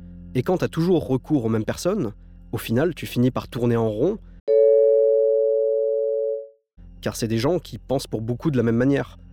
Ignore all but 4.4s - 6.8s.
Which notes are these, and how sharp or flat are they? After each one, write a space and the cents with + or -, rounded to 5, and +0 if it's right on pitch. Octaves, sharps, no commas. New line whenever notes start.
A4 +0 C#5 +15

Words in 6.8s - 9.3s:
car c'est des gens qui pensent pour beaucoup de la même manière.